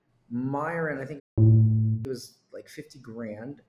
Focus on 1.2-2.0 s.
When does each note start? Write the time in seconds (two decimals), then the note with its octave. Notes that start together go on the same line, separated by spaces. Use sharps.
1.38 A2